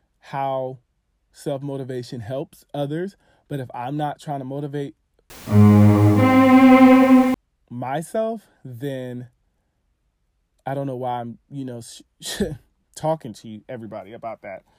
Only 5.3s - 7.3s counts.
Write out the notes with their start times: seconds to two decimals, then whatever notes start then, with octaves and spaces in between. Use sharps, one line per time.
5.50 G#2
6.20 C4